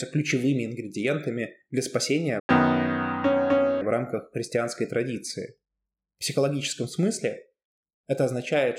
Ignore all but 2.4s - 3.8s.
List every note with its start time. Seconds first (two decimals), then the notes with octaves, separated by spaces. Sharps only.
2.49 F#2 D#3 B3
3.24 C#4
3.50 C#4